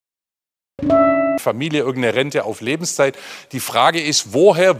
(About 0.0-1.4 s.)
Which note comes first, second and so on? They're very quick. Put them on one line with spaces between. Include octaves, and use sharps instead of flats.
C#5 D4 C#4 E5